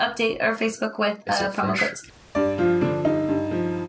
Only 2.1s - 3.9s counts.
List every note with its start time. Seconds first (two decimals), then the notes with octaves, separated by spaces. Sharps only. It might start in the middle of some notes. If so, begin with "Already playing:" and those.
2.35 G2 D5
2.58 F3 F4
2.81 D3 D4
3.05 G2 D#4
3.28 G2
3.51 F3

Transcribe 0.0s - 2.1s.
update our Facebook with Is uh, it promo fresh? codes.